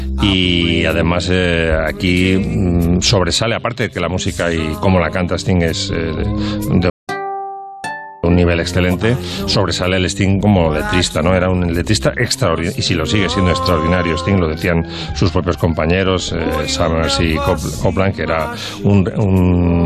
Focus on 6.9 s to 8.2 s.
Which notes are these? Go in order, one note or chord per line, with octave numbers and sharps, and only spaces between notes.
G4
A5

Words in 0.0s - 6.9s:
Y además eh, aquí mm, sobresale, aparte de que la música y cómo la canta Sting es eh, de